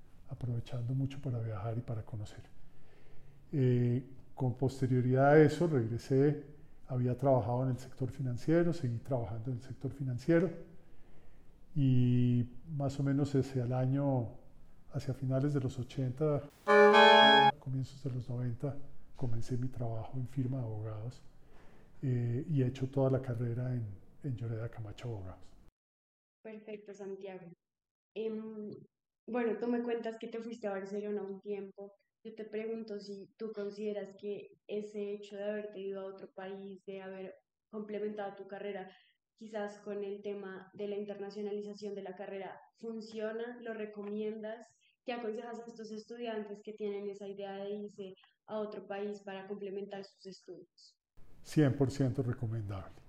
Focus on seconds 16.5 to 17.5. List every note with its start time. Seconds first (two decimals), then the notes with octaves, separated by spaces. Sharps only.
16.68 G#3 D5
16.93 A3 G#5
17.22 C#3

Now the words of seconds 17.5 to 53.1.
comienzos de los 90, comencé mi trabajo en firma de abogados eh, y he hecho toda la carrera en, en Lloreda Camacho Abogados. Perfecto, Santiago. Em, bueno, tú me cuentas que te fuiste a Barcelona un tiempo. Yo te pregunto si tú consideras que ese hecho de haberte ido a otro país, de haber complementado tu carrera, quizás con el tema de la internacionalización de la carrera, funciona, lo recomiendas, ¿qué aconsejas a estos estudiantes que tienen esa idea de irse a otro país para complementar sus estudios. 100% recomendable.